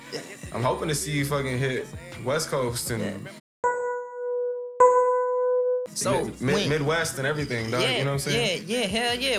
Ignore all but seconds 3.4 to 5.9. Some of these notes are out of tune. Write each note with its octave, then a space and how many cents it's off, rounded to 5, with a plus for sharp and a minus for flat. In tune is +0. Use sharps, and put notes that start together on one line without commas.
B4 -15
B4 +20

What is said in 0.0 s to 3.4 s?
I'm hoping to see you fucking hit West Coast and Yeah.